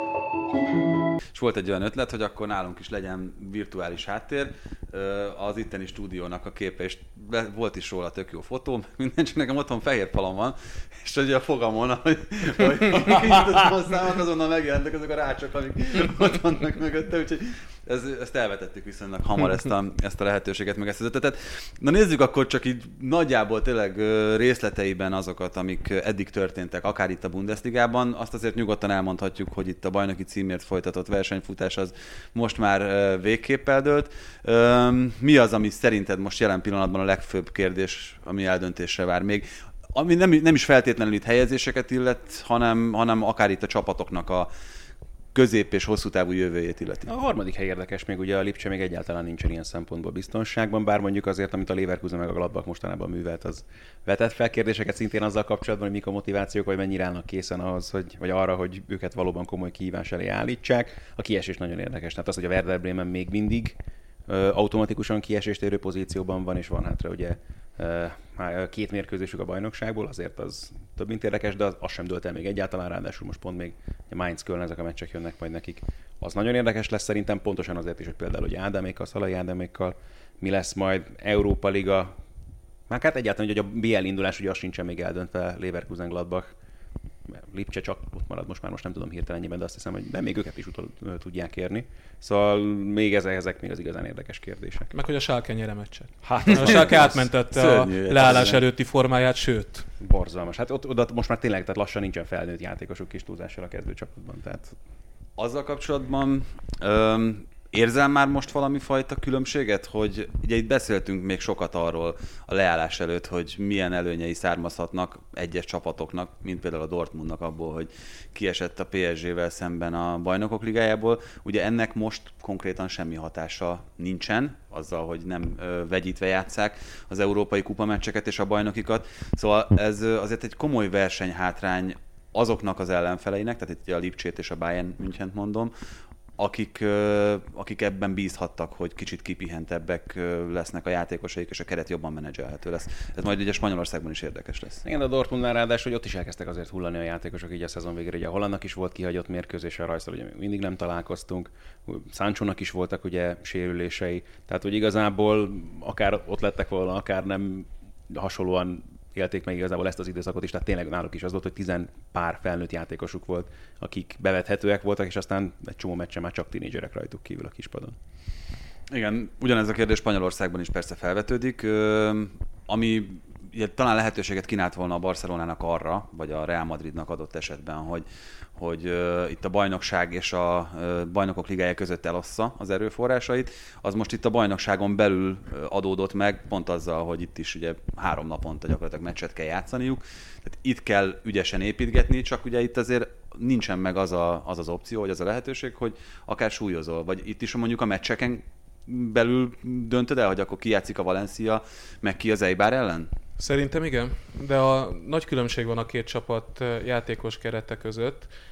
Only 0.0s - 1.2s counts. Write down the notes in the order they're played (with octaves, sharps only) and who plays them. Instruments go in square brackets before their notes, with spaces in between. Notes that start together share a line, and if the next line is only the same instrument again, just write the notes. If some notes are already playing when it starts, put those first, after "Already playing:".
Already playing: [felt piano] E4 C#5 [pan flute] A5
[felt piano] C#5
E4
[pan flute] F#5
[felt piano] C#4 [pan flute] E5
[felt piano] E3
E4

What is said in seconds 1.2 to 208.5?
és volt egy olyan ötlet, hogy akkor nálunk is legyen virtuális háttér az itteni stúdiónak a képe, és volt is róla tök jó fotó, minden, csak nekem otthon fehér falam van, és ugye a fogamon, hogy, hogy, hogy azonnal megjelentek azok a rácsok, amik ott vannak mögötte, úgyhogy ez, ezt elvetettük viszonylag hamar ezt a, ezt a lehetőséget, meg ezt az ötletet. Na nézzük akkor csak így nagyjából tényleg részleteiben azokat, amik eddig történtek, akár itt a Bundesligában. Azt azért nyugodtan elmondhatjuk, hogy itt a bajnoki címért folytatott versenyfutás az most már végképp eldőlt. Mi az, ami szerinted most jelen pillanatban a legfőbb kérdés, ami eldöntésre vár még? Ami nem, nem is feltétlenül itt helyezéseket illet, hanem, hanem akár itt a csapatoknak a, közép és hosszú távú jövőjét illeti. A harmadik hely érdekes, még ugye a Lipcse még egyáltalán nincsen ilyen szempontból biztonságban, bár mondjuk azért, amit a Leverkusen meg a Gladbach mostanában művelt, az vetett fel kérdéseket szintén azzal kapcsolatban, hogy mik a motivációk, vagy mennyire állnak készen ahhoz, hogy, vagy arra, hogy őket valóban komoly kihívás elé állítsák. A kiesés nagyon érdekes. Tehát az, hogy a Werder Bremen még mindig automatikusan kiesést érő pozícióban van, és van hátra ugye két mérkőzésük a bajnokságból, azért az több mint érdekes, de az, az sem dölt el még egyáltalán, ráadásul most pont még a Mainz Köln ezek a meccsek jönnek majd nekik. Az nagyon érdekes lesz szerintem, pontosan azért is, hogy például hogy Ádámékkal, Szalai Ádámékkal mi lesz majd Európa Liga, már hát egyáltalán, hogy a BL indulás ugye az sincsen még eldöntve Leverkusen Gladbach Lipcse csak ott marad most már, most nem tudom hirtelenjében, de azt hiszem, hogy nem még őket is utol tudják érni. Szóval még ezek, ezek még az igazán érdekes kérdések. Meg hogy a Schalke nyere meccset. Hát, a Schalke átmentette a leállás előtti formáját, sőt. Borzalmas. Hát ott, oda most már tényleg, tehát lassan nincsen felnőtt játékosok kis túlzással a kezdőcsapatban. Tehát... Azzal kapcsolatban öm, Érzel már most valami fajta különbséget, hogy ugye itt beszéltünk még sokat arról a leállás előtt, hogy milyen előnyei származhatnak egyes csapatoknak, mint például a Dortmundnak abból, hogy kiesett a PSG-vel szemben a bajnokok ligájából. Ugye ennek most konkrétan semmi hatása nincsen, azzal, hogy nem vegyítve játszák az európai kupameccseket és a bajnokikat. Szóval ez azért egy komoly versenyhátrány azoknak az ellenfeleinek, tehát itt a Lipcsét és a Bayern München mondom, akik, akik ebben bízhattak, hogy kicsit kipihentebbek lesznek a játékosaik, és a keret jobban menedzselhető lesz. Ez majd ugye Spanyolországban is érdekes lesz. Igen, a Dortmundnál ráadásul, hogy ott is elkezdtek azért hullani a játékosok így a szezon végére. Ugye a Hollandnak is volt kihagyott mérkőzés a rajztal, ugye még mindig nem találkoztunk. Száncsónak is voltak ugye sérülései. Tehát, hogy igazából akár ott lettek volna, akár nem hasonlóan élték meg igazából ezt az időszakot is, tehát tényleg náluk is az volt, hogy tizen pár felnőtt játékosuk volt, akik bevethetőek voltak, és aztán egy csomó meccsen már csak tinédzserek rajtuk kívül a kispadon. Igen, ugyanez a kérdés Spanyolországban is persze felvetődik, ami ugye, talán lehetőséget kínált volna a Barcelonának arra, vagy a Real Madridnak adott esetben, hogy, hogy uh, itt a bajnokság és a uh, bajnokok ligája között elossza az erőforrásait, az most itt a bajnokságon belül adódott meg, pont azzal, hogy itt is ugye három naponta gyakorlatilag meccset kell játszaniuk, tehát itt kell ügyesen építgetni, csak ugye itt azért nincsen meg az, a, az az opció, hogy az a lehetőség, hogy akár súlyozol, vagy itt is mondjuk a meccseken belül döntöd el, hogy akkor ki játszik a Valencia, meg ki az Eibar ellen? Szerintem igen, de a nagy különbség van a két csapat játékos kerete között,